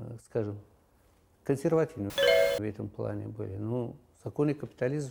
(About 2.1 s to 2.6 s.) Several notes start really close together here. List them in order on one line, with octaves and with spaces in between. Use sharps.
C#5 B4 E5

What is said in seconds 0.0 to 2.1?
скажем, консервативны